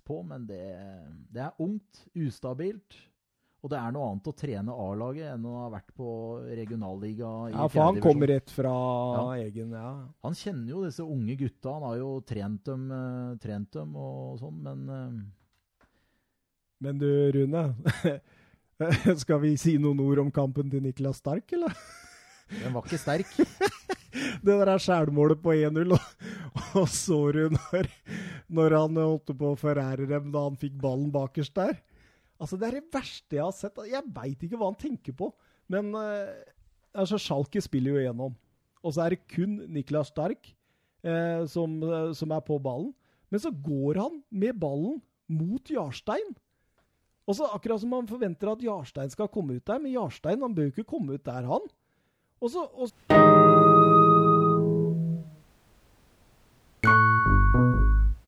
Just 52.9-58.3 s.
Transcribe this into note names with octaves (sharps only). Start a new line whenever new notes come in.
A2 D#3 E3 G#3 G4 D#6
A2 C#6 F#6 C#7
G1
B2
G#1